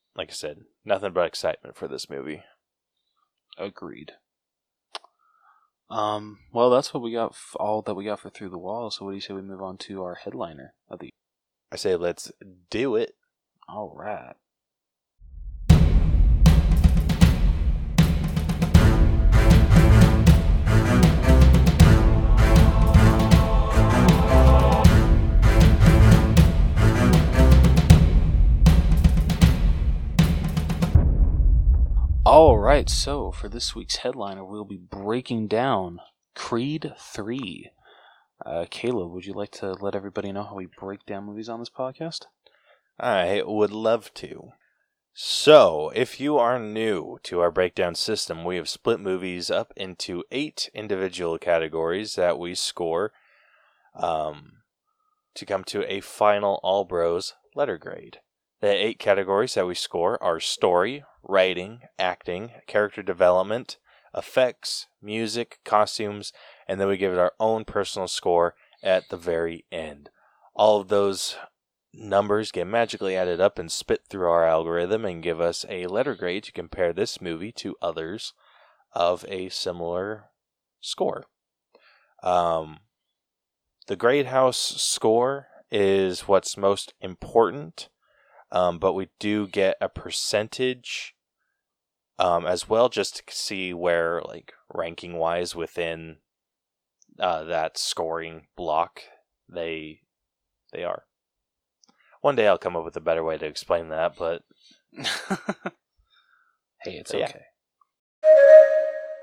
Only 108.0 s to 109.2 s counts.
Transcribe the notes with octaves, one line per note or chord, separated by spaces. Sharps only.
D#5
C#5
D#5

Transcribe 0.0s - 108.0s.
like I said, nothing but excitement for this movie. Agreed. Um. Well, that's what we got. F- all that we got for through the wall. So, what do you say we move on to our headliner of the? I say let's do it. All right. All right, so for this week's headliner, we'll be breaking down Creed 3. Uh, Caleb, would you like to let everybody know how we break down movies on this podcast? I would love to. So, if you are new to our breakdown system, we have split movies up into eight individual categories that we score um, to come to a final All Bros letter grade. The eight categories that we score are story, writing, acting, character development, effects, music, costumes, and then we give it our own personal score at the very end. All of those numbers get magically added up and spit through our algorithm and give us a letter grade to compare this movie to others of a similar score. Um, the Great House score is what's most important, um, but we do get a percentage um, as well, just to see where, like, ranking wise within uh, that scoring block they they are. One day I'll come up with a better way to explain that, but hey, it's But yeah. okay.